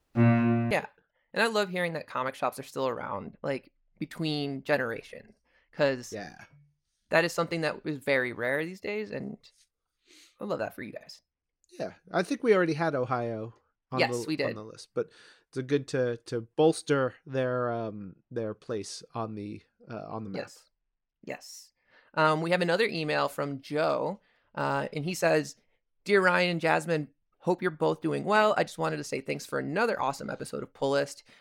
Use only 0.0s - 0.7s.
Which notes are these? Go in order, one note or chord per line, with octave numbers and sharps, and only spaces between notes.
A#2